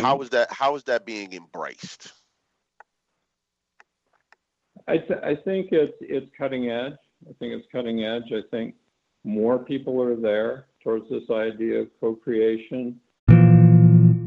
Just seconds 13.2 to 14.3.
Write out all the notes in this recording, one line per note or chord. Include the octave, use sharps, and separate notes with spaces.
A#2 E3 F3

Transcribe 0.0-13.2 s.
how is that? How is that being embraced? I, th- I think it's it's cutting edge. I think it's cutting edge. I think more people are there towards this idea of co-creation.